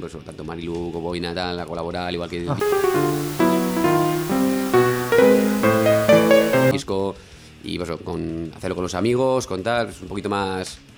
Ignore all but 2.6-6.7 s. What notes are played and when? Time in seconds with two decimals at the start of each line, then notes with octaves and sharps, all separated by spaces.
2.61 G#4
2.72 G4
2.84 F#4
2.94 D3 F4
3.39 F#3 B3 E4
3.76 E4
3.84 D#3 F4
4.29 G3 C4
4.74 B2 F#4
5.12 A#4
5.18 G#3 C4 B4
5.63 A2 C5
5.86 D#5
6.08 A3 D5
6.12 E3
6.31 C#5
6.53 C3 C5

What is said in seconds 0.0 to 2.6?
pues tanto Marilu como Boina tal, a colaborar, al igual que el Ajá.